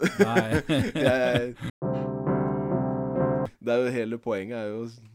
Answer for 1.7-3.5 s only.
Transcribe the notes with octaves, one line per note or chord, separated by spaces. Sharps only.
D2 C3 G3 C4
D2 C3 G3 C4
D2 C3 G3 C4
D2 C3 G3 C4